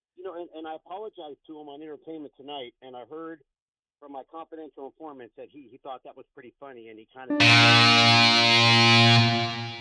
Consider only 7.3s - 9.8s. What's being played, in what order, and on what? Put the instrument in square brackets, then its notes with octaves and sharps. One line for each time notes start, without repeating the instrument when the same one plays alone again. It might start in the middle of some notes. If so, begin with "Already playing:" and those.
Already playing: [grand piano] D4
[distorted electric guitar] A#2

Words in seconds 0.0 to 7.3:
you know. And, and I apologized to him on Entertainment Tonight, and I heard from my confidential informant that he he thought that was pretty funny, and he kind